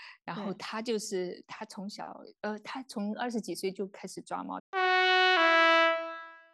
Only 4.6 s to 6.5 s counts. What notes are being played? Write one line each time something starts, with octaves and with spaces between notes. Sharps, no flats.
F#4
E4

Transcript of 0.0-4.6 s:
然后他就是对他从小，呃，他从二十几岁就开始抓猫。